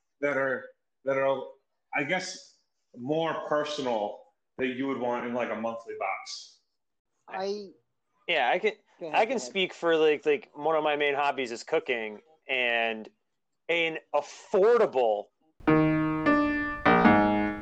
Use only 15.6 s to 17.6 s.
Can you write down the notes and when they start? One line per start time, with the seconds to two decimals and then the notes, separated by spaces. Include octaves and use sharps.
15.67 D#3
16.26 D4
16.86 A#1
17.05 G#2